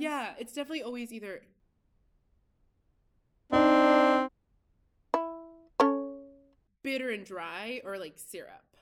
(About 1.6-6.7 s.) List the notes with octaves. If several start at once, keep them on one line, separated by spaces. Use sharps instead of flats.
C4 D4 D#4
E4
C#4 A4 C#5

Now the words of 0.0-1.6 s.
Yeah, it's definitely always either